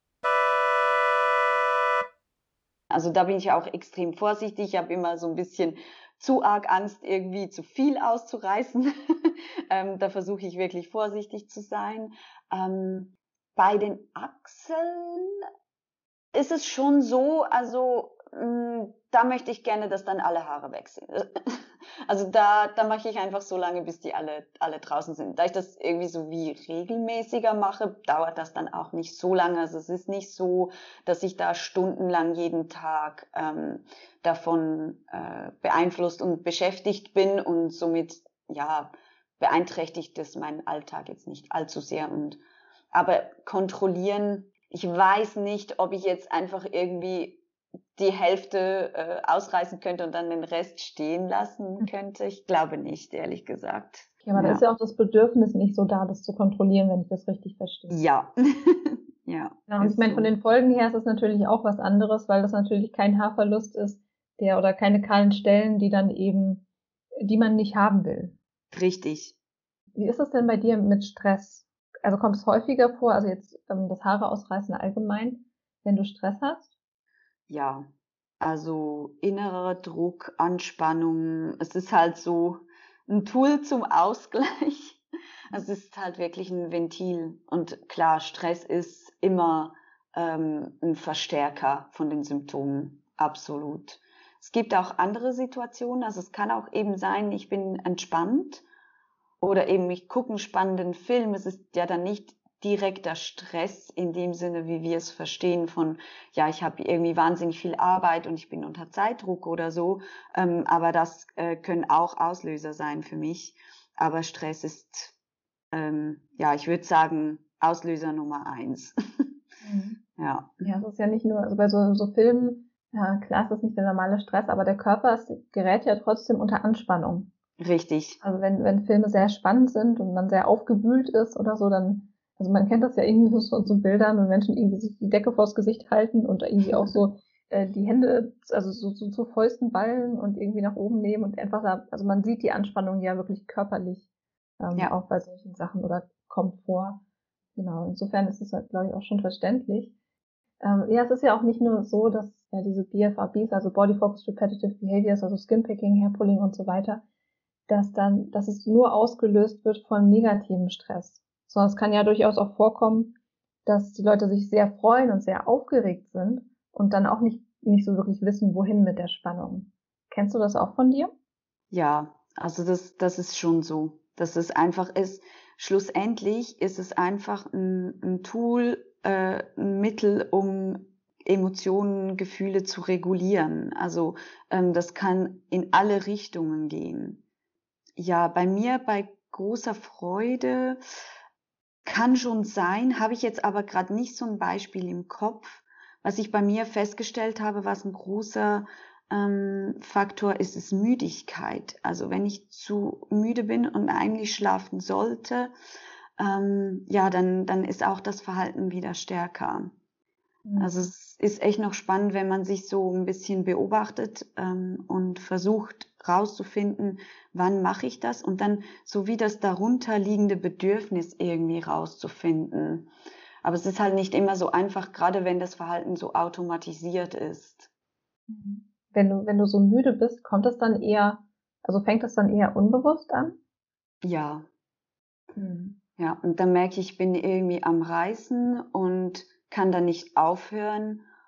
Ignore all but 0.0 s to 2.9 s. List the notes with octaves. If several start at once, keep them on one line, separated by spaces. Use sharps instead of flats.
B4 D5 E5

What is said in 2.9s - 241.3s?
Also da bin ich auch extrem vorsichtig. Ich habe immer so ein bisschen zu arg Angst, irgendwie zu viel auszureißen. ähm, da versuche ich wirklich vorsichtig zu sein. Ähm, bei den Achseln ist es schon so, also da möchte ich gerne, dass dann alle Haare weg sind. Also da, da mache ich einfach so lange, bis die alle, alle draußen sind. Da ich das irgendwie so wie regelmäßiger mache, dauert das dann auch nicht so lange. Also es ist nicht so, dass ich da stundenlang jeden Tag ähm, davon äh, beeinflusst und beschäftigt bin und somit ja beeinträchtigt es meinen Alltag jetzt nicht allzu sehr. Und aber kontrollieren, ich weiß nicht, ob ich jetzt einfach irgendwie die Hälfte äh, ausreißen könnte und dann den Rest stehen lassen hm. könnte. Ich glaube nicht, ehrlich gesagt. Ja, aber ja. da ist ja auch das Bedürfnis nicht so da, das zu kontrollieren, wenn ich das richtig verstehe. Ja. ja. ja und ich meine, so. von den Folgen her ist es natürlich auch was anderes, weil das natürlich kein Haarverlust ist, der oder keine kahlen Stellen, die dann eben, die man nicht haben will. Richtig. Wie ist es denn bei dir mit Stress? Also kommt es häufiger vor, also jetzt ähm, das Haare ausreißen allgemein, wenn du Stress hast? Ja, also innerer Druck, Anspannung. Es ist halt so ein Tool zum Ausgleich. Es ist halt wirklich ein Ventil. Und klar, Stress ist immer ähm, ein Verstärker von den Symptomen. Absolut. Es gibt auch andere Situationen. Also es kann auch eben sein, ich bin entspannt oder eben ich gucke einen spannenden Film. Es ist ja dann nicht direkter Stress in dem Sinne, wie wir es verstehen von, ja, ich habe irgendwie wahnsinnig viel Arbeit und ich bin unter Zeitdruck oder so. Ähm, aber das äh, können auch Auslöser sein für mich. Aber Stress ist, ähm, ja, ich würde sagen, Auslöser Nummer eins. Mhm. ja. Ja, es ist ja nicht nur, also bei so, so Filmen, ja, klar, es ist nicht der normale Stress, aber der Körper ist, gerät ja trotzdem unter Anspannung. Richtig. Also wenn, wenn Filme sehr spannend sind und man sehr aufgewühlt ist oder so, dann also man kennt das ja irgendwie so von so Bildern, wenn Menschen irgendwie sich die Decke vors Gesicht halten und irgendwie auch so äh, die Hände, also so, so zu Fäusten ballen und irgendwie nach oben nehmen und einfach da, also man sieht die Anspannung ja wirklich körperlich ähm, ja. auch bei solchen Sachen oder kommt vor. Genau, insofern ist es halt, glaube ich, auch schon verständlich. Ähm, ja, es ist ja auch nicht nur so, dass ja diese BFRBs, also Body Focused Repetitive Behaviors, also Skinpicking, Hairpulling und so weiter, dass dann, dass es nur ausgelöst wird von negativem Stress sondern es kann ja durchaus auch vorkommen, dass die Leute sich sehr freuen und sehr aufgeregt sind und dann auch nicht, nicht so wirklich wissen, wohin mit der Spannung. Kennst du das auch von dir? Ja, also das, das ist schon so. Dass es einfach ist, schlussendlich ist es einfach ein, ein Tool, äh, ein Mittel, um Emotionen, Gefühle zu regulieren. Also ähm, das kann in alle Richtungen gehen. Ja, bei mir bei großer Freude kann schon sein, habe ich jetzt aber gerade nicht so ein Beispiel im Kopf. Was ich bei mir festgestellt habe, was ein großer ähm, Faktor ist, ist Müdigkeit. Also wenn ich zu müde bin und eigentlich schlafen sollte, ähm, ja, dann, dann ist auch das Verhalten wieder stärker. Mhm. Also es ist echt noch spannend, wenn man sich so ein bisschen beobachtet ähm, und versucht rauszufinden, wann mache ich das und dann so wie das darunterliegende Bedürfnis irgendwie rauszufinden. Aber es ist halt nicht immer so einfach, gerade wenn das Verhalten so automatisiert ist. Mhm. Wenn du, wenn du so müde bist, kommt das dann eher, also fängt das dann eher unbewusst an? Ja. Mhm. Ja, und dann merke ich, ich bin irgendwie am Reißen und kann dann nicht aufhören.